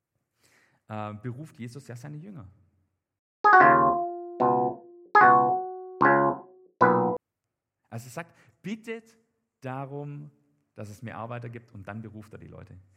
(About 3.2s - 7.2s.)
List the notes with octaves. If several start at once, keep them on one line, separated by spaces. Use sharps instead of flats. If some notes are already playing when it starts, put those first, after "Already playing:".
G#4
F#4
D#2 C#3 F4
C#2 B2
G#4
C#2 B2 F#4
C#2 C#3
B1 A#2 B4